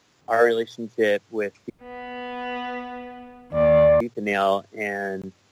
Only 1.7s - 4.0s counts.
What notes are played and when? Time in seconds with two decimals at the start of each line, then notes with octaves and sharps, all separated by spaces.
1.82 B3
3.52 D#2 D5